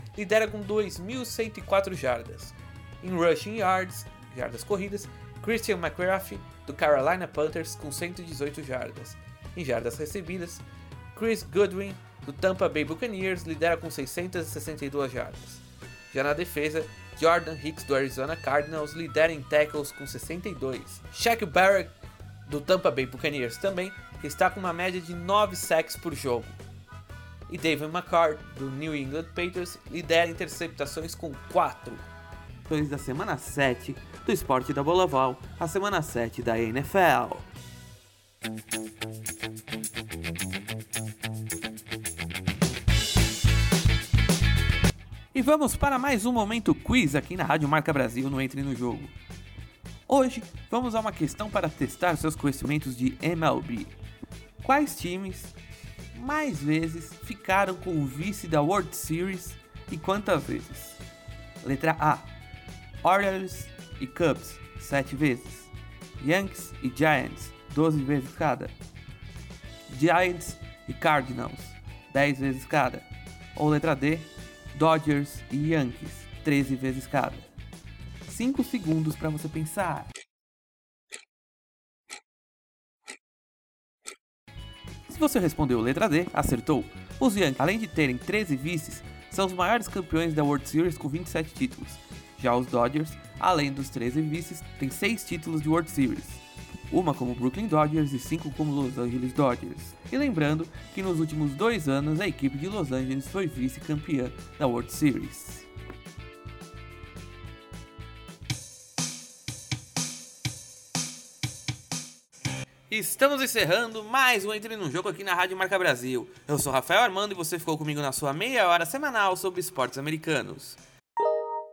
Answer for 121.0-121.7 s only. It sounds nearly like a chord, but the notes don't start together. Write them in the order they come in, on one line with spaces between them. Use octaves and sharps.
A#5 G#4 A#4 D#5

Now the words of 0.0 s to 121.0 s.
lidera com 2.104 jardas. Em rushing yards, jardas corridas, Christian McCaffrey do Carolina Panthers com 118 jardas. Em jardas recebidas, Chris Goodwin do Tampa Bay Buccaneers lidera com 662 jardas. Já na defesa, Jordan Hicks do Arizona Cardinals lidera em tackles com 62. Shaq Barrett do Tampa Bay Buccaneers também está com uma média de 9 sacks por jogo e David McCart, do New England Patriots, lidera interceptações com 4. Depois da semana 7 do esporte da bola oval, a semana 7 da NFL. E vamos para mais um momento quiz aqui na Rádio Marca Brasil no Entre no Jogo. Hoje vamos a uma questão para testar seus conhecimentos de MLB. Quais times mais vezes ficaram com o vice da World Series e quantas vezes? Letra A: Orioles e Cubs, 7 vezes. Yankees e Giants, 12 vezes cada. Giants e Cardinals, 10 vezes cada. Ou letra D: Dodgers e Yankees, 13 vezes cada. 5 segundos para você pensar. Se você respondeu letra D, acertou. Os Yankees, além de terem 13 vices, são os maiores campeões da World Series com 27 títulos. Já os Dodgers, além dos 13 vices, têm 6 títulos de World Series. Uma como Brooklyn Dodgers e 5 como Los Angeles Dodgers. E lembrando que nos últimos dois anos a equipe de Los Angeles foi vice-campeã da World Series. Estamos encerrando mais um Entre no Jogo aqui na Rádio Marca Brasil. Eu sou Rafael Armando e você ficou comigo na sua meia hora semanal sobre esportes americanos.